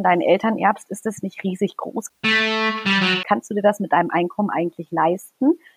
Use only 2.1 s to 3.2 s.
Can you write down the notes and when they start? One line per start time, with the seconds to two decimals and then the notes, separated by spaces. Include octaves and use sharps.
2.24 A3
2.86 G3
3.01 F#3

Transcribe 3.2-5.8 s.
Kannst du dir das mit deinem Einkommen eigentlich leisten?